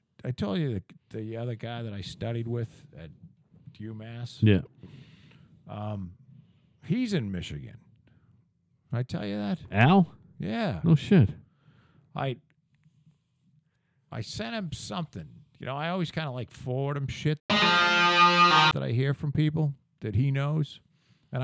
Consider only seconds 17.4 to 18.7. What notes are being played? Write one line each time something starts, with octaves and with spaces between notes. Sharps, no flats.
G#3
F3
D#3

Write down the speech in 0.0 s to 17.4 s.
I told you the, the other guy that I studied with at UMass. Yeah. Um, He's in Michigan. Did I tell you that? Al? Yeah. No shit. I I sent him something. You know, I always kind of like forward him shit